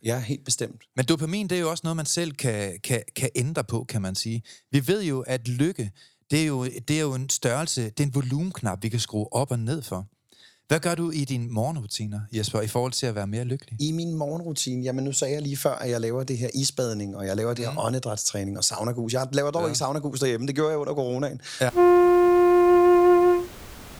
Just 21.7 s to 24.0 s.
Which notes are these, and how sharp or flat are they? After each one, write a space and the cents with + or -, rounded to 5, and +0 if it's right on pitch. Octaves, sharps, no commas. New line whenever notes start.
F4 +20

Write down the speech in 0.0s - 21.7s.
Ja, helt bestemt. Men dopamin, det er jo også noget, man selv kan, kan, kan ændre på, kan man sige. Vi ved jo, at lykke, det er jo, det er jo en størrelse, det er en volumenknap, vi kan skrue op og ned for. Hvad gør du i dine morgenrutiner, Jesper, i forhold til at være mere lykkelig? I min morgenrutine, jamen nu sagde jeg lige før, at jeg laver det her isbadning, og jeg laver det her mm. åndedrætstræning og saunagus. Jeg laver dog ja. ikke saunagus derhjemme, det gjorde jeg under coronaen. Ja.